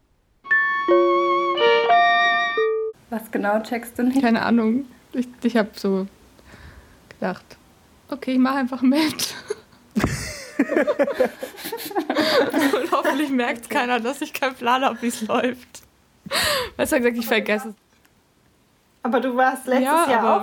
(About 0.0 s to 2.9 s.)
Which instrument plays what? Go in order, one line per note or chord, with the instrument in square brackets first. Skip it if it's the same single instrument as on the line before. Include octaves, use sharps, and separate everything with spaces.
[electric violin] C#6 [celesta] A6
[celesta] F4 C#5
[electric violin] A#4 D5 [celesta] F#7
[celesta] F5 [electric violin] D6 A#6
[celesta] A4